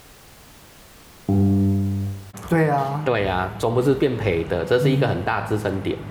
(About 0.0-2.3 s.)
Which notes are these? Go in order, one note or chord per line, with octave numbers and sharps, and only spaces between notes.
G2